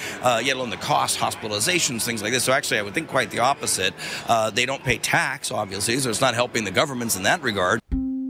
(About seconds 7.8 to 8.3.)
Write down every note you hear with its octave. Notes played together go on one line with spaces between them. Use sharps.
C4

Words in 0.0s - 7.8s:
uh, yet alone the cost, hospitalizations, things like this. So actually, I would think quite the opposite. Uh, they don't pay tax, obviously, so it's not helping the governments in that regard.